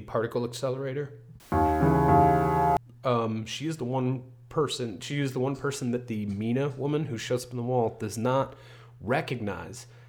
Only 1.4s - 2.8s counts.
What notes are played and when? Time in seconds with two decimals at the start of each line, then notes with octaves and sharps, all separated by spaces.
1.52 D#2
1.80 C#3 E3
2.08 D#2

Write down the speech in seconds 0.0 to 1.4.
particle accelerator.